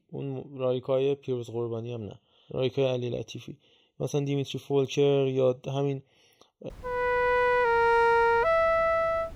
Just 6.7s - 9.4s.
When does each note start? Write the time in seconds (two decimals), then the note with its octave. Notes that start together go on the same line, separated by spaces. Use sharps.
6.85 B4
7.65 A#4
8.44 E5